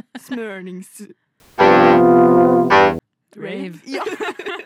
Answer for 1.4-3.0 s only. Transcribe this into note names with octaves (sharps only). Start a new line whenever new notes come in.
G2 C3 F3 B3 F4
E2 G2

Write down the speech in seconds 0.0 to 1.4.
Smørnings...